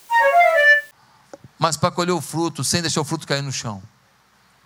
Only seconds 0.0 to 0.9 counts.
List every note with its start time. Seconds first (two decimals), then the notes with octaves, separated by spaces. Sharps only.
0.09 A#5
0.20 C#5
0.32 F5
0.43 E5
0.54 D5